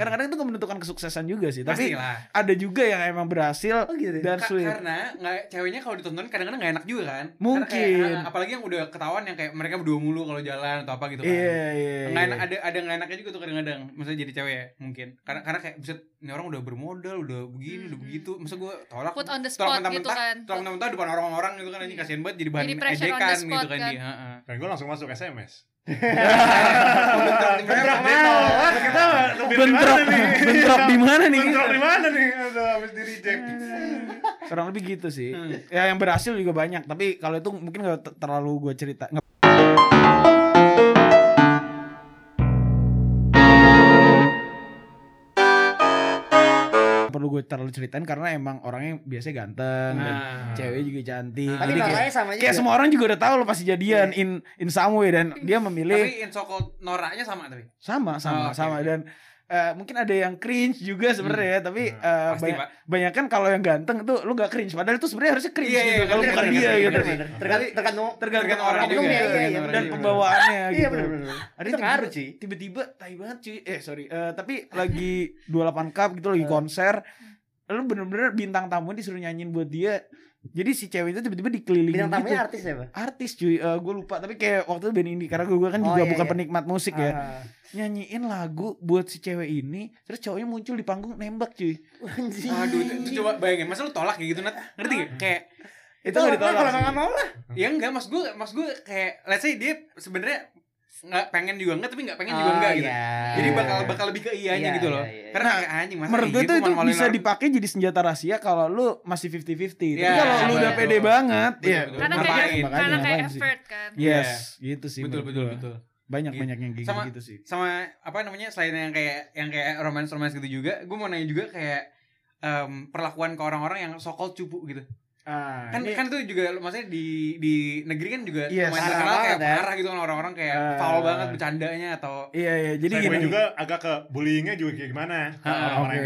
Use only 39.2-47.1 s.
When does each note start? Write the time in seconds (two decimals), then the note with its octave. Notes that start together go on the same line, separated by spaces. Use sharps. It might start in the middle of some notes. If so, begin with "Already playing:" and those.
39.43 G#1
39.58 D#3
39.77 C6
39.91 D2
40.03 D#2
40.24 E4
40.55 F3
40.77 A#3
40.96 B1
41.11 E5
41.37 D3
42.39 B1 D3
43.35 C#3 F3 A3 A#3 A#5
45.37 G3 B3 D4 G4
45.80 F#2 C#3 E4 D#5
46.32 C#3 D#4
46.73 A2